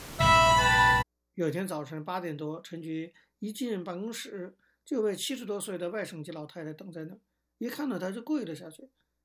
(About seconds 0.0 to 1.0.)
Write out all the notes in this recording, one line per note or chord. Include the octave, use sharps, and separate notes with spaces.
A#1 G2 C3 E5 B5
B4 G5 A5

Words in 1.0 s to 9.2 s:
有一天早晨八点多，陈局一进办公室，就被七十多岁的外省籍老太太等在那儿。一看到他就跪了下去，